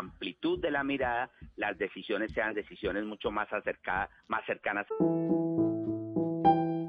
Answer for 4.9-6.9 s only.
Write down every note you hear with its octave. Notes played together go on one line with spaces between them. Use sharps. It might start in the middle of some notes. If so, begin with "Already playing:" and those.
Already playing: A4
E3
E3
A2
A2
E3
E3 G5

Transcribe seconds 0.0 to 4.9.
amplitud de la mirada las decisiones sean decisiones mucho más acercadas, más cercanas